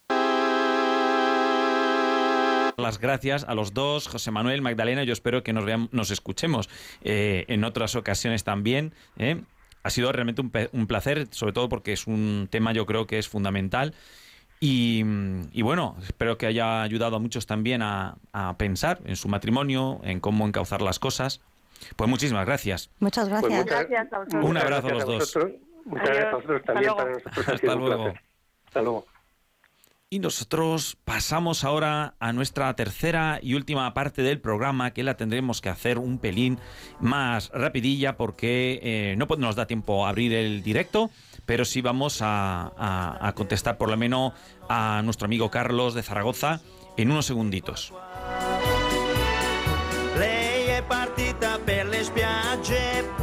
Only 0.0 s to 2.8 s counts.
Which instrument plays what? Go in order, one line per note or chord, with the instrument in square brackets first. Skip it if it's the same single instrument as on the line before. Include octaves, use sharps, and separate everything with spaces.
[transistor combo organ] C4 E4 G4 G#4